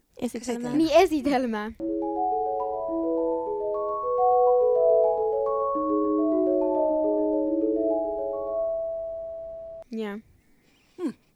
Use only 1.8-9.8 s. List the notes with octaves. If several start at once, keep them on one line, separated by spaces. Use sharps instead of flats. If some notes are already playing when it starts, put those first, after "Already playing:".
Already playing: E4 C#5
G#4
G#5
F#5
A4
C#5
B5
E5
E4
B4
A5
A5
G#4
D#5
C#6
C#6
B4
F#5
B4
B5
A4
E5
A4
G#5
A4
C#5
C#6
C#5
D#4
G#4
D#4
E5
F#4
C#5
A5
D#5
D#4
G#4
D#4
C#5
E4
A4
E5
G#5
G#4
C#5
C#6
E5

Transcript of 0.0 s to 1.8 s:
Esitelmää. Esitelmä. Niin, esitelmää.